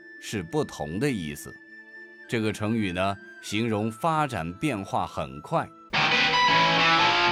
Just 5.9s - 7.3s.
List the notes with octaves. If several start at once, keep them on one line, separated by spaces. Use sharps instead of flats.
D2 D#3
C4 B4
B5
E3 C#4
E3
A#2 F3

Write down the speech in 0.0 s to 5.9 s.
是不同的意思。这个成语呢，形容发展变化很快，